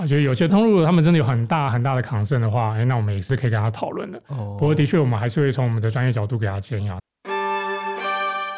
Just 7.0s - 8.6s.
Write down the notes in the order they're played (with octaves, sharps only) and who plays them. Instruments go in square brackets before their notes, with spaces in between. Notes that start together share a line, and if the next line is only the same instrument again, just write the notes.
[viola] G3 A5
D5 G5